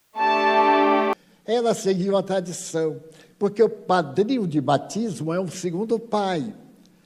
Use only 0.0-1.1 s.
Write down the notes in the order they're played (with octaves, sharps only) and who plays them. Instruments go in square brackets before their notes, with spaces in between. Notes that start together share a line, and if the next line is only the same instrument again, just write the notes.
[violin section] A3 D4 G4 A5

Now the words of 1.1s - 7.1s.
ela seguiu a tradição, porque o padrinho de batismo é um segundo pai.